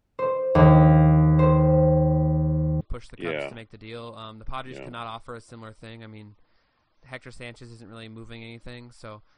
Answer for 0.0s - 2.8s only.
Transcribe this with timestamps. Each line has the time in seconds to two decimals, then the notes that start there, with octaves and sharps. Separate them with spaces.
0.19 C5
0.55 D#2
1.39 C5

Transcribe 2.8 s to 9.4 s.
pushed the Cubs yeah. to make the deal. Um, the Padres yeah. could not offer a similar thing. I mean, Hector Sanchez isn't really moving anything, so